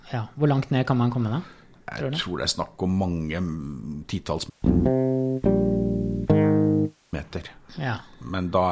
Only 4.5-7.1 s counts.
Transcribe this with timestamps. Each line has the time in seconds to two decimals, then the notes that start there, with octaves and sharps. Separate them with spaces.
4.64 E1 B1 F2
4.86 C3
5.44 A#1 G3
6.30 G#2 D#3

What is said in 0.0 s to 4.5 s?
Ja. Hvor langt ned kan man komme da? Jeg tror det er snakk om mange titalls